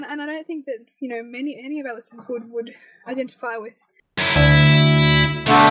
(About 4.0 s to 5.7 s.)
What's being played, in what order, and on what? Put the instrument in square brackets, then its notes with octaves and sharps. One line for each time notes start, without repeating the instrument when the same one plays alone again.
[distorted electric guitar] F#2 E4
[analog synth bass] D2 [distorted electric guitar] E4
[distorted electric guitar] B2 G3 [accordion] D3 A3